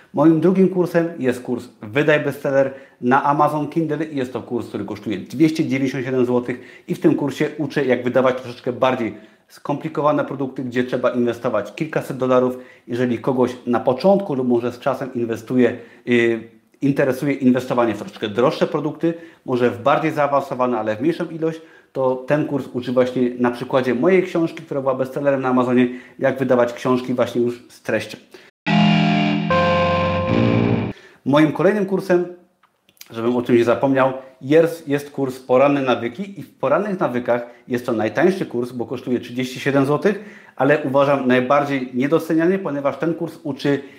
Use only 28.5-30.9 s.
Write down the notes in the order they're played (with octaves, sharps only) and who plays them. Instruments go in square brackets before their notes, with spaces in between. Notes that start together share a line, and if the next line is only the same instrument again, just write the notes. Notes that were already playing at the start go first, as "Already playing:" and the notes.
[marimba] E3 G#3 [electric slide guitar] D4 F#4 F5
[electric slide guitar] F#2 F4 [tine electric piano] C5
[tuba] A#1 [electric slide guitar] G#2 B2